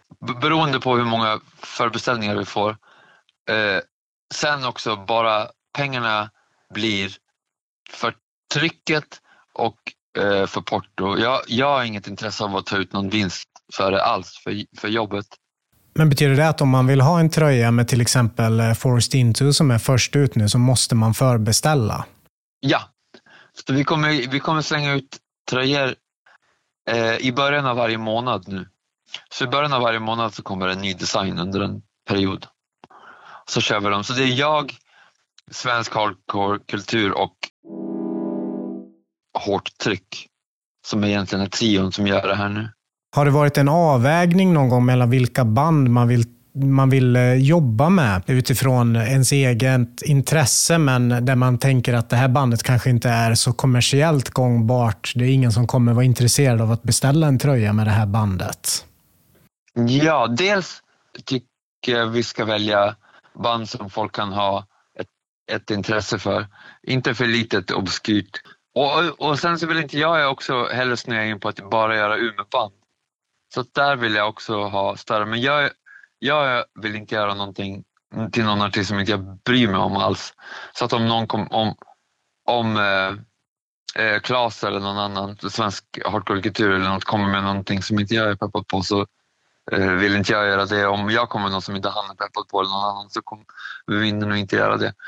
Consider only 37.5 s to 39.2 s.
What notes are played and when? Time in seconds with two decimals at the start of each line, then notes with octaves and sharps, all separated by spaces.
37.66 E3 G3 G#3 B3 D4 E4